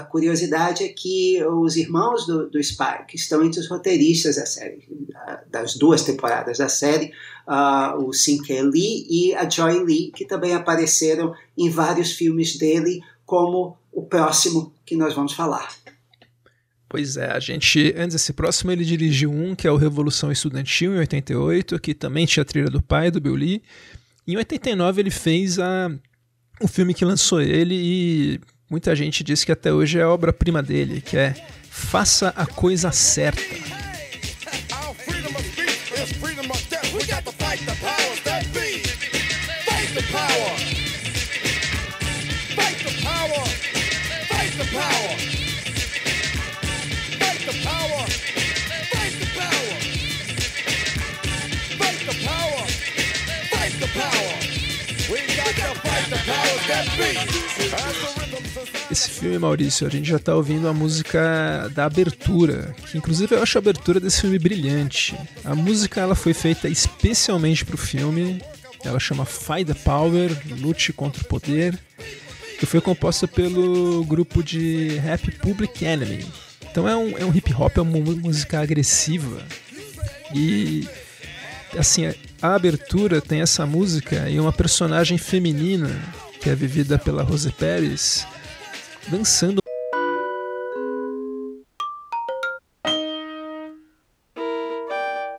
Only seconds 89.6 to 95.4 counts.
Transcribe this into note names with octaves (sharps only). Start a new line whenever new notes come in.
B4 D#5
D4 F4 B4 B5 F#6
F#4 D5
C4 G#4
D6
A#5
C5
F6
D#4 G7
E4 A#4
D5 G5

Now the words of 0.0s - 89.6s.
curiosidade é que os irmãos do, do Spike estão entre os roteiristas da série, das duas temporadas da série, uh, o Sinclair Lee e a Joy Lee, que também apareceram em vários filmes dele, como o próximo que nós vamos falar. Pois é, a gente, antes desse próximo, ele dirigiu um que é o Revolução Estudantil, em 88, que também tinha a trilha do pai, do Bill Lee. Em 89 ele fez a, o filme que lançou ele e muita gente diz que até hoje é obra-prima dele, que é Faça a Coisa Certa. Esse filme, Maurício, a gente já está ouvindo a música da abertura, que inclusive eu acho a abertura desse filme brilhante. A música ela foi feita especialmente para o filme, ela chama Fight the Power, Lute contra o Poder, e foi composta pelo grupo de rap Public Enemy. Então é um, é um hip hop, é uma música agressiva. E assim, a abertura tem essa música e uma personagem feminina que é vivida pela Rose Pérez dançando